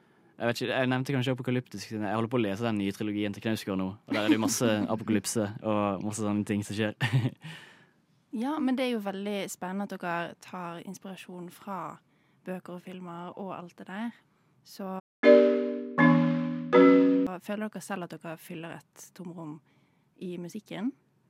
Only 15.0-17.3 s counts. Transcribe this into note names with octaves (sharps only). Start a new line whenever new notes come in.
B3 D4 G4 A#4 D5
E3 B3 D4
F#3 C#4 F#4 B4